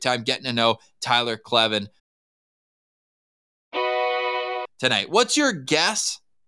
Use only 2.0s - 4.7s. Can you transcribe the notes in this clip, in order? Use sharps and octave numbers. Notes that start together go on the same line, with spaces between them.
F#4 B4 D#5